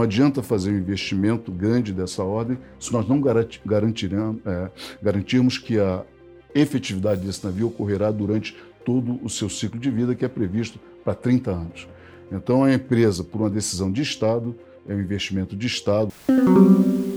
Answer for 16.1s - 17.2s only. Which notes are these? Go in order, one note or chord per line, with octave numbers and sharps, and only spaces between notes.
C4
B3
F#3
G3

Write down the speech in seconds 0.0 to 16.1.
adianta fazer um investimento grande dessa ordem se nós não é, garantirmos que a efetividade desse navio ocorrerá durante todo o seu ciclo de vida, que é previsto para 30 anos. Então, a empresa, por uma decisão de Estado, é um investimento de Estado,